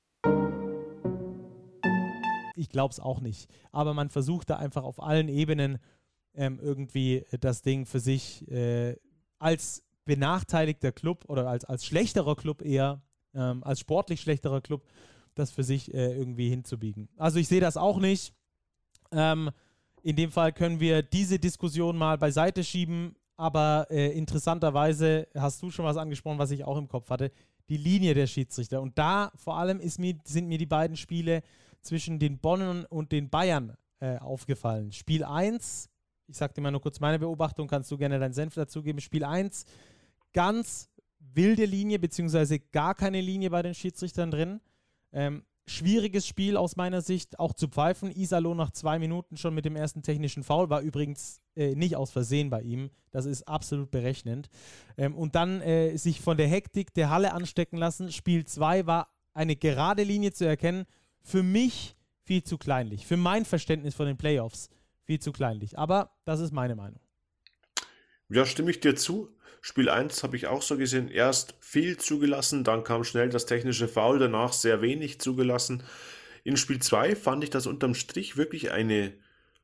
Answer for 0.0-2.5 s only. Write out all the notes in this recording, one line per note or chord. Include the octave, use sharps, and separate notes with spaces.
D#2 D3 G3 C4 D#4 A#4
C2 A#2 F#3
A2 F#3 A#3 A5
A5